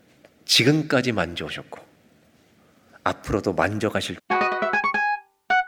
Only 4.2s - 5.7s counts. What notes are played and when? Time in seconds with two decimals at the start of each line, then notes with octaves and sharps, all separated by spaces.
4.30 F#4 B4 D#5 G#5
4.41 D#5
4.52 D#5
4.62 E5
4.73 G#5
4.84 C#6
4.94 G#5
5.50 F#5